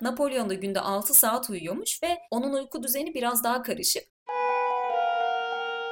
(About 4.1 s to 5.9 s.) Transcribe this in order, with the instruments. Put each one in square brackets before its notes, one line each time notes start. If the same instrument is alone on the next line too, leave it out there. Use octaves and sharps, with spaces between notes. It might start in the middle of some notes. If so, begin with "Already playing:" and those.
[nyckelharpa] B4 [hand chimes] G#5
[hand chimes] G5
F#5
[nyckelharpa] A#4 [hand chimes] F5
[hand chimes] F#5
G5